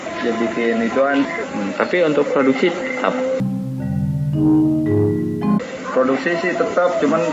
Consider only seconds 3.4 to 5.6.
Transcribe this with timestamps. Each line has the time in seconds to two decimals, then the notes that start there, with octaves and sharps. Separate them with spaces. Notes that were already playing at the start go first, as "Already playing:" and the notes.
Already playing: C3 G3 C4
3.78 F2 D3 G3
4.32 D#3 A#3 D#4 G#4 D#5
4.86 G#2 F3 A#3 F4 G#4
5.41 D3 F3 G#3 C4 G4